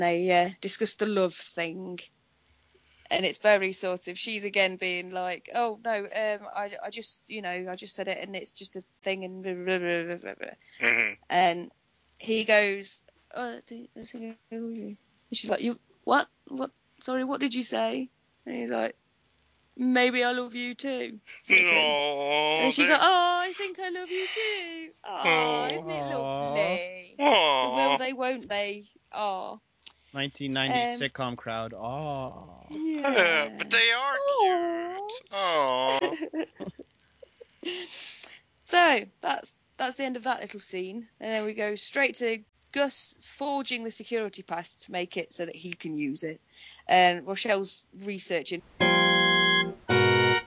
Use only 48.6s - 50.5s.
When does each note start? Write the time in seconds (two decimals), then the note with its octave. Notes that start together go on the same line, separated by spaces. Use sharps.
48.80 F3 G3 A#3 C6 G#6
49.89 G#2 B2 A#4 F#5